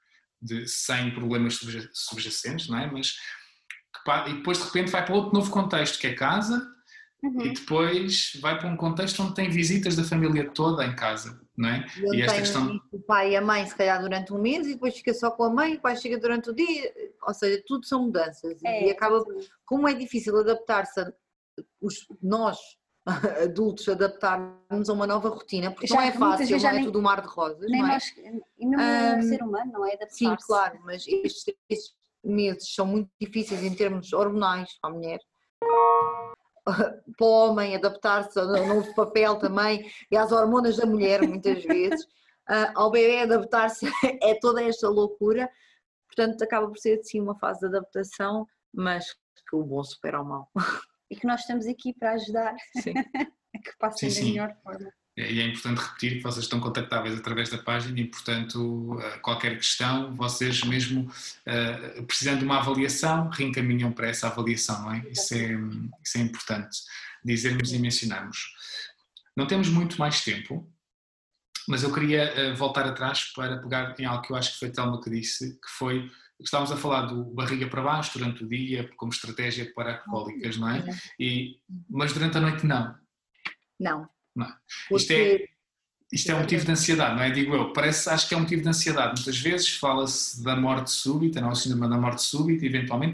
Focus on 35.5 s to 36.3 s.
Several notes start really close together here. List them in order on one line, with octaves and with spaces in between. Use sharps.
A#4 A#5 D#6 F5 C#6